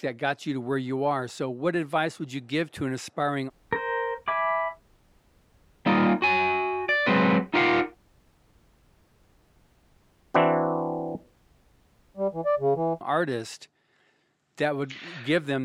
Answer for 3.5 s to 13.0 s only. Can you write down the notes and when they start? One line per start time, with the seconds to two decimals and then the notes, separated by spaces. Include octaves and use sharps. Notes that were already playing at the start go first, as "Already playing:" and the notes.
3.73 A#4 C5
4.28 E5 G#5 B5 D6
5.86 G3 A#3 D#4 F4
6.22 F#4 G#5
6.89 D5
7.06 F#3 G#3 C4 B4
7.54 D#4 F4 G4 A#4 F5 F#5
10.34 E3 C4 D4 E4 F#4
12.17 G3
12.34 E3
12.45 D5
12.60 C#3
12.76 E3